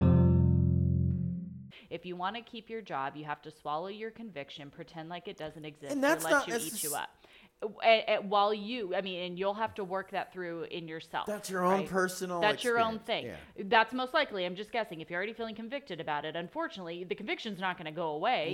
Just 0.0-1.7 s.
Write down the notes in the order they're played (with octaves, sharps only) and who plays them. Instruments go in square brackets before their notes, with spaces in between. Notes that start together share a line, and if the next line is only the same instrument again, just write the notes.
[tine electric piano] F2 C3 F3 G3